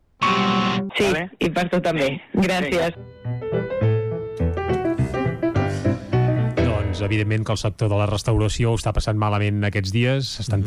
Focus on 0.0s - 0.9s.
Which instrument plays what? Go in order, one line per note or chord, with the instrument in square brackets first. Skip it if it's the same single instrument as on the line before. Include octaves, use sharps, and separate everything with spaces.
[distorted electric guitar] B1 A#2 [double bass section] G3 [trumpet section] C4 F#4 [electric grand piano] C#6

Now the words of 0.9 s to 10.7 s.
Sí, ¿vale? i per tu també. Gràcies. Venga. Evidentment que el sector de la restauració està passant malament aquests dies, estan mm -hmm.